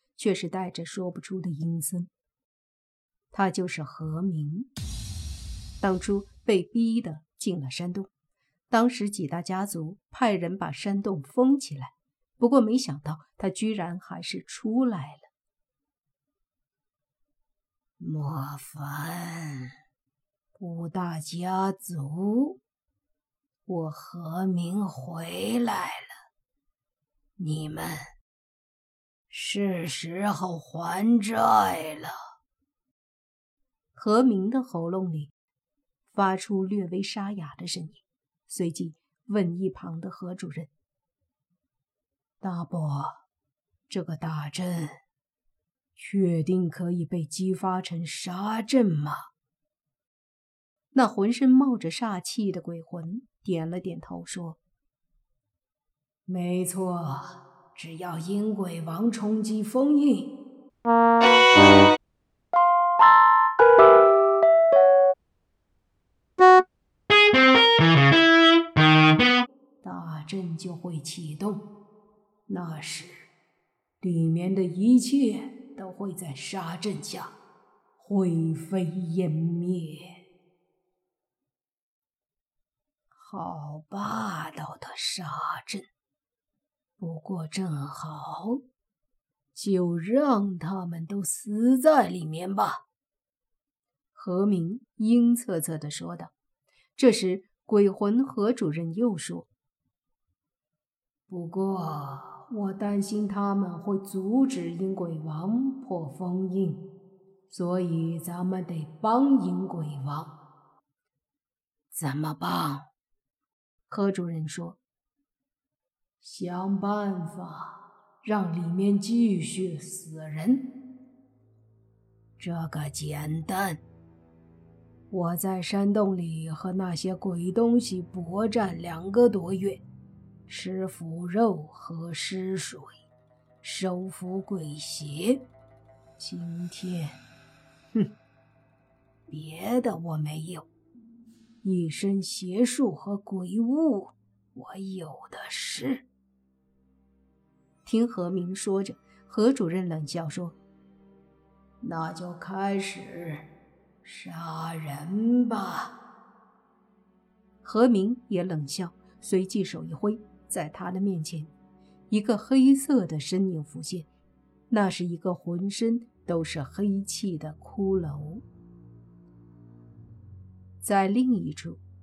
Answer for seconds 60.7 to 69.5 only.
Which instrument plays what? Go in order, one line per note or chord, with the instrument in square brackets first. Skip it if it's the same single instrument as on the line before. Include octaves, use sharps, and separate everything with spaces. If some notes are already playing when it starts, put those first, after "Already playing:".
[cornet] A#3
[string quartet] F#4 B4
[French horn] G2 [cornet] D#4
[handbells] F5 C6
A5 A#5 C6 E6 A6
A#4 B4 G#5 B5 F#6
G4 E5 D6 E6
E5
C#5 F#5
[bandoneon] F#4
[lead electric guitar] G#4
C4
A#4
E3
C#3
E4
D#3
B3